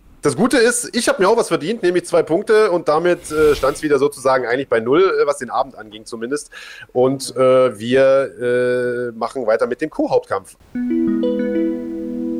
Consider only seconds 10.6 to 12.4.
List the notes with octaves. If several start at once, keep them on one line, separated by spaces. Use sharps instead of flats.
B3
E4
G#3
B4
B3
E4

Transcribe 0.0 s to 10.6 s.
das Gute ist, ich habe mir auch was verdient, nämlich zwei Punkte und damit äh, stand es wieder sozusagen eigentlich bei null, äh, was den Abend anging zumindest. Und äh, wir äh, machen weiter mit dem Co-Hauptkampf.